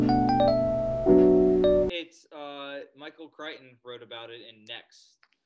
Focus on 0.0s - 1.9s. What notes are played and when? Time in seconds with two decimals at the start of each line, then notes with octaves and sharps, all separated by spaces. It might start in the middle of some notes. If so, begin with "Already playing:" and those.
Already playing: B2 A3 D4
0.09 F#5
0.29 G5
0.40 D5
0.48 E5
1.06 F#3 B3 D4 F#4
1.64 D5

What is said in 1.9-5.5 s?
it's uh, michael crichton wrote about it in next